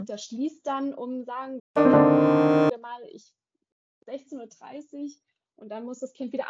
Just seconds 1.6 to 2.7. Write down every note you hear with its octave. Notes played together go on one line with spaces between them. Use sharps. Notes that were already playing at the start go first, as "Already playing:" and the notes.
D#3 D4
C4
D3 D4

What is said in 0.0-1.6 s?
Kita schließt dann um, sagen